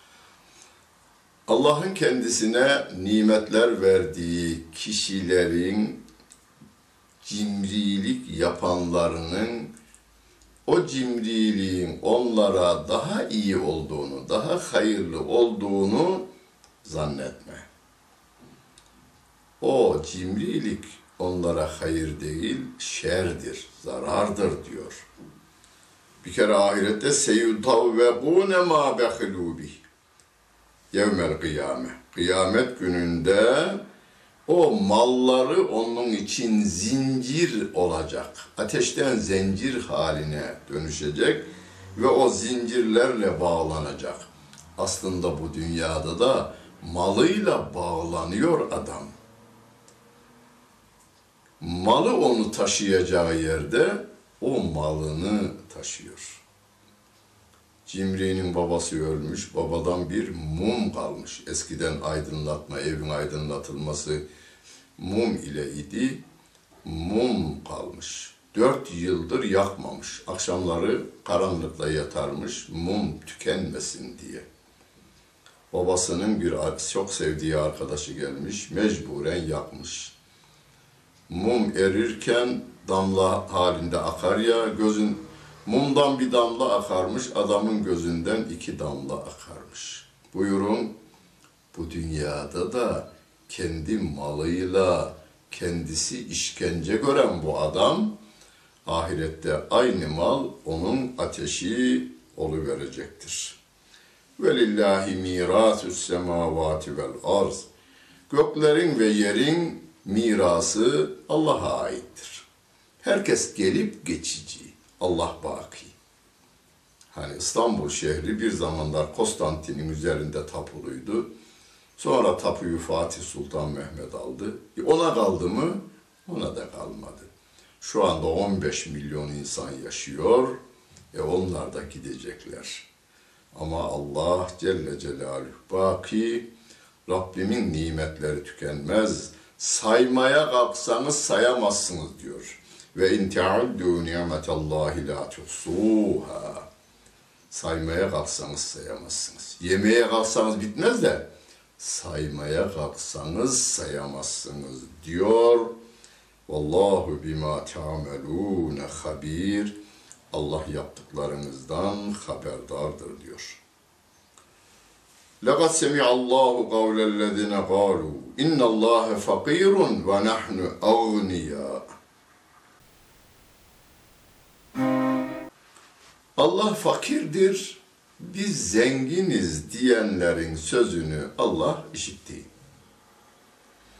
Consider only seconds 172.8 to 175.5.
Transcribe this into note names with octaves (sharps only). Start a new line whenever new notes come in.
C3 C4 D#4 E4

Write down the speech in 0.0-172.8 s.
Allah'ın kendisine nimetler verdiği kişilerin cimrilik yapanlarının o cimriliğin onlara daha iyi olduğunu, daha hayırlı olduğunu zannetme. O cimrilik onlara hayır değil, şerdir, zarardır diyor. Bir kere ahirette seyutavvekûne mâ behilû bih. Yevmel kıyame. Kıyamet gününde o malları onun için zincir olacak. Ateşten zincir haline dönüşecek ve o zincirlerle bağlanacak. Aslında bu dünyada da malıyla bağlanıyor adam. Malı onu taşıyacağı yerde o malını taşıyor. Cimri'nin babası ölmüş, babadan bir mum kalmış. Eskiden aydınlatma, evin aydınlatılması mum ile idi. Mum kalmış. Dört yıldır yakmamış. Akşamları karanlıkta yatarmış, mum tükenmesin diye. Babasının bir çok sevdiği arkadaşı gelmiş, mecburen yakmış. Mum erirken damla halinde akar ya, gözün Mumdan bir damla akarmış, adamın gözünden iki damla akarmış. Buyurun, bu dünyada da kendi malıyla kendisi işkence gören bu adam, ahirette aynı mal onun ateşi verecektir. Velillahi mirasü's semavati vel arz. Göklerin ve yerin mirası Allah'a aittir. Herkes gelip geçici. Allah baki. Hani İstanbul şehri bir zamanlar Konstantin'in üzerinde tapuluydu. Sonra tapuyu Fatih Sultan Mehmet aldı. E ona kaldı mı? Ona da kalmadı. Şu anda 15 milyon insan yaşıyor. E onlar da gidecekler. Ama Allah Celle Celaluhu baki, Rabbimin nimetleri tükenmez. Saymaya kalksanız sayamazsınız diyor. Ve in te'uddu ni'metallahi la tuhsuha. Saymaya kalksanız sayamazsınız. Yemeye kalksanız bitmez de saymaya kalksanız sayamazsınız diyor. Vallahu bima ta'melun habir. Allah yaptıklarınızdan haberdardır diyor. لَقَدْ سَمِعَ اللّٰهُ قَوْلَ الَّذِينَ قَالُوا اِنَّ اللّٰهَ فَقِيرٌ وَنَحْنُ اَغْنِيَا